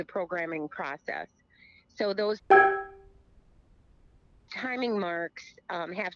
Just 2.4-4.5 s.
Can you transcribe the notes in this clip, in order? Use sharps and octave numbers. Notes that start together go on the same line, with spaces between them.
G4 G5 E6 G#6